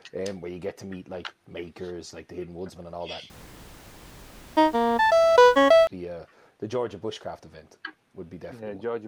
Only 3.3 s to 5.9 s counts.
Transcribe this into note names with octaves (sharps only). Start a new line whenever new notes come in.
D#4
A#3
A5
E5
B4
C#4
E5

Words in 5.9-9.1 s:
the uh, the Georgia Bushcraft event would be definitely. Yeah, definitely.